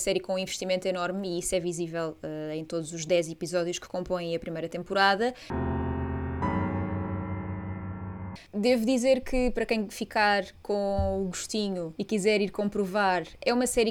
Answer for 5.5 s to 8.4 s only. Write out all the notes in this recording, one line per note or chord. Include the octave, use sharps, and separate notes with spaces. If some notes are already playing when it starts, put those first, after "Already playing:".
Already playing: E1 D2 C3 F3
G1 F#2 D#3 G#3 B5